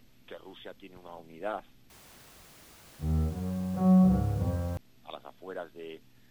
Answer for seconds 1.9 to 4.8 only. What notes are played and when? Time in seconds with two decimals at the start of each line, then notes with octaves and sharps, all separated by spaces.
3.00 D#2
3.32 F#2
3.75 F#3
4.06 C#2 G#2
4.37 F2